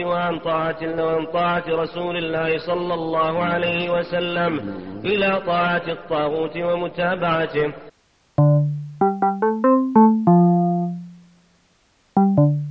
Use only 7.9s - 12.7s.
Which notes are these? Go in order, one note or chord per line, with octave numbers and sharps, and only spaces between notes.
D3
G3
G3
A3
C4
A3
F3
G3
D3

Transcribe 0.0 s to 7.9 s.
وعن طاعة وعن طاعة رسول الله صلى الله عليه وسلم إلى طاعة الطاغوت ومتابعته.